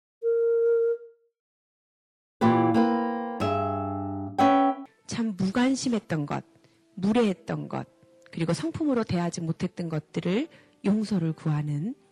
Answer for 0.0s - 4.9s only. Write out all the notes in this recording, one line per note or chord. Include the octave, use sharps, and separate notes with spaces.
A#4
A#2 E3 F4 G4 B4
A#3 C4 B4
G2 G#4 E5
C#4 B4 E5 F#5 G5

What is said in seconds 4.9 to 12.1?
참 무관심했던 것, 무례했던 것, 그리고 성품으로 대하지 못했던 것들을 용서를 구하는